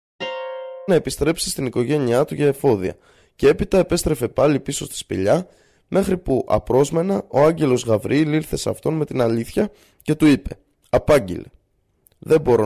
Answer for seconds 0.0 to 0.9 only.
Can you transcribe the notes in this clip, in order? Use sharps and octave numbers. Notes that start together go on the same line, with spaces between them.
C5 C#5 F5 A#5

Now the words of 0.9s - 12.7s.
να επιστρέψει στην οικογένειά του για εφόδια και έπειτα επέστρεφε πάλι πίσω στη σπηλιά μέχρι που απρόσμενα ο άγγελος Γαβρίλ ήρθε σε αυτόν με την αλήθεια και του είπε «Απάγγειλε». «Δεν μπορώ